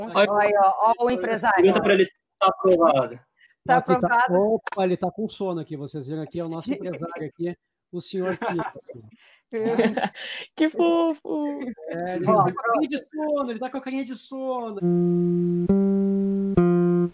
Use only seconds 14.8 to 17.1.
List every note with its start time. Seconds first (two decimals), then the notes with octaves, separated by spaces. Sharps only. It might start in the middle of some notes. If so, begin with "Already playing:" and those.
Already playing: F3
15.69 G3
16.57 F3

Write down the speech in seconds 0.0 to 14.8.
Olha, olha, ó, ó, o empresário. Pergunta para ele se está aprovado. Está tá- aprovado. Tá, opa, ele está com sono aqui, vocês viram aqui, é o nosso empresário aqui, o senhor Tito. que fofo! É, ele está com a carinha de sono, ele está com a carinha de sono,